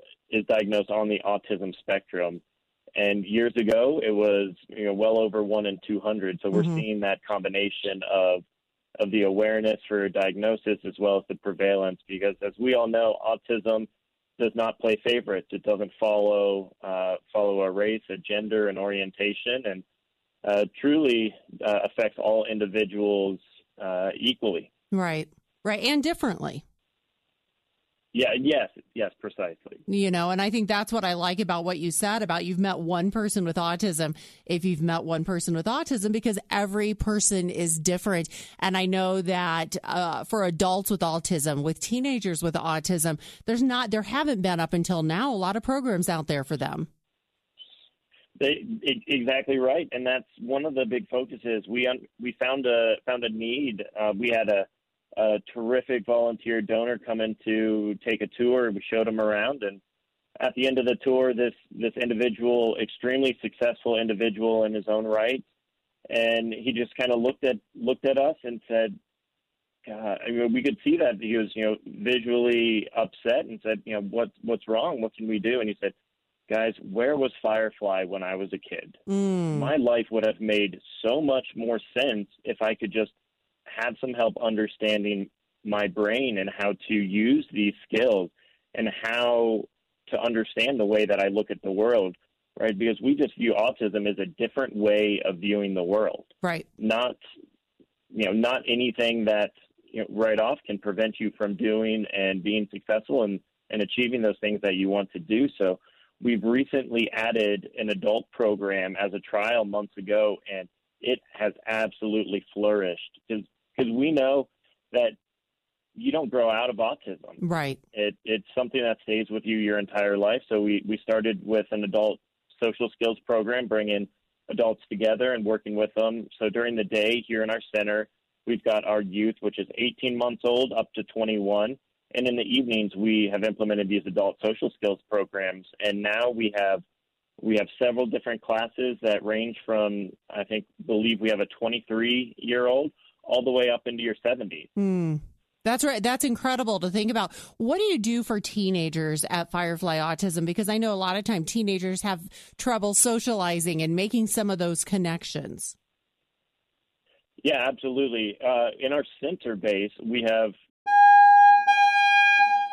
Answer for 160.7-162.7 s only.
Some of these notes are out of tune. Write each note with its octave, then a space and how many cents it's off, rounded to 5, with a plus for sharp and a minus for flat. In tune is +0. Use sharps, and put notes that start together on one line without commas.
G#5 -30
G#5 -40